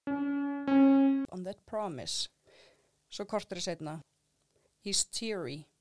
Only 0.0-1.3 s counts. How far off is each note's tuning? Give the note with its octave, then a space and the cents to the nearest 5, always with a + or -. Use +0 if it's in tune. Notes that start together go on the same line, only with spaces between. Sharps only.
C#4 +30
C#4 -30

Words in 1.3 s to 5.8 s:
on that promise. Svo kortari setna. He's teary.